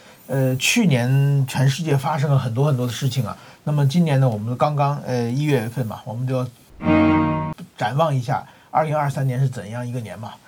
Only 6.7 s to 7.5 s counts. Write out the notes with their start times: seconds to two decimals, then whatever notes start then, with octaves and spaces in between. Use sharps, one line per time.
6.82 F#2 D#3 A#3 D#4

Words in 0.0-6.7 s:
呃，去年全世界发生了很多很多的事情啊。那么今年呢，我们刚刚呃一月份嘛，我们就要